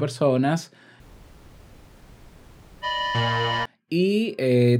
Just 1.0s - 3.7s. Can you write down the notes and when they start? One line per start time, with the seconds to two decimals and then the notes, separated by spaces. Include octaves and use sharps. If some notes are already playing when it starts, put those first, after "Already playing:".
2.82 D5 D#5 B5
3.15 A#2